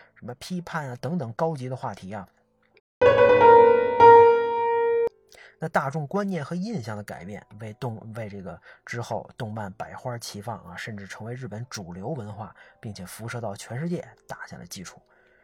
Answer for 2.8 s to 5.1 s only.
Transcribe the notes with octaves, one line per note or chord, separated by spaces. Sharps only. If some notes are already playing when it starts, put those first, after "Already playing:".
B4
C#5
B4
B4
A#4
A#4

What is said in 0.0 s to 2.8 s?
什么批判啊等等高级的话题啊。